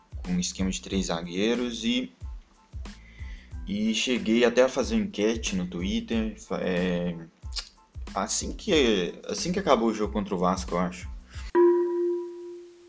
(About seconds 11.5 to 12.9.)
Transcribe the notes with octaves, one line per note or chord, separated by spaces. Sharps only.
F4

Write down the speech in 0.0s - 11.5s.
com um esquema de três zagueiros e e cheguei até a fazer enquete no Twitter é, assim que assim que acabou o jogo contra o Vasco, eu acho.